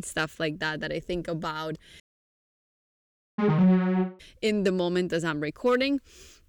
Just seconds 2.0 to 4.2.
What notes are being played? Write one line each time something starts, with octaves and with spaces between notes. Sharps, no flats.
G#3
D#3
F#3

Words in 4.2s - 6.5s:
in the moment as I'm recording.